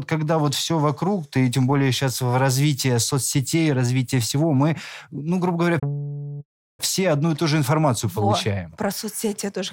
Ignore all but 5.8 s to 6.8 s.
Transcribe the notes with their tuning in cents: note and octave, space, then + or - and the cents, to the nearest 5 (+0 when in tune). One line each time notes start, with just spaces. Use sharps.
D3 -35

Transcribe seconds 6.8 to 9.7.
все одну и ту же информацию Во, получаем. Про соцсети я тоже